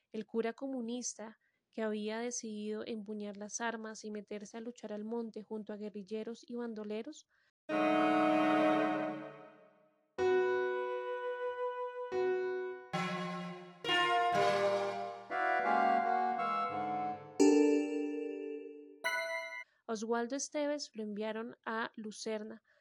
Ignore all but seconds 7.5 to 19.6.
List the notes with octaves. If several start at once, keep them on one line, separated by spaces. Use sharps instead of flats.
D3 F#3 G#3 A3 D#4
F#4 B4
F#4
F3
F4 A#4
A#2 G3
E4 F#4 B4 D5 E5 F5
G#3 A#3 C#4 F#4 G4 F5
A#3 F#4
E3 G#3 F5 C#6 E6
G#2 D3
D4 G4 A4 A#4
E5 B5 F#6 B6 C7